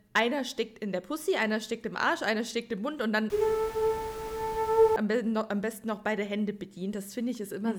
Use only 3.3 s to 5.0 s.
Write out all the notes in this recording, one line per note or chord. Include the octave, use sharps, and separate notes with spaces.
G#4
A4
A4